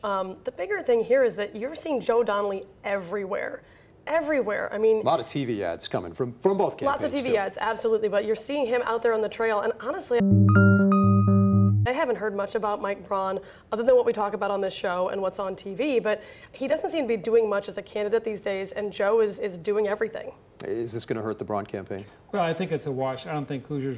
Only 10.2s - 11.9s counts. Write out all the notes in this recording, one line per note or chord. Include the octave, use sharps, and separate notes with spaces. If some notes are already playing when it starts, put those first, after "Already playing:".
Already playing: G3
G#2
D#6
G3 F6
G3
D#6
G#2
G3
G#2